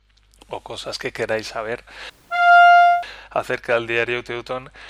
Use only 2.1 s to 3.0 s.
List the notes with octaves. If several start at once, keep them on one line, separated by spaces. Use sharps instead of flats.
F5